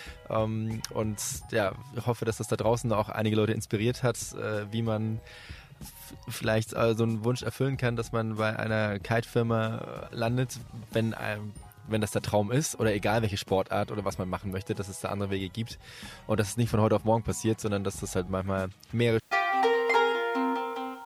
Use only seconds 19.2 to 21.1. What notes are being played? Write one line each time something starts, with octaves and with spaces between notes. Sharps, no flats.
F4 G4 G5
C4
A#4 A#5
C4
C6
G#4 A#4 A#5
F4
C4
C4
C4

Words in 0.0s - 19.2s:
Ähm, und ja, ich hoffe, dass das da draußen auch einige Leute inspiriert hat, äh, wie man vielleicht so einen Wunsch erfüllen kann, dass man bei einer Kite-Firma landet, wenn einem wenn das der Traum ist oder egal welche Sportart oder was man machen möchte, dass es da andere Wege gibt und dass es nicht von heute auf morgen passiert, sondern dass das halt manchmal mehrere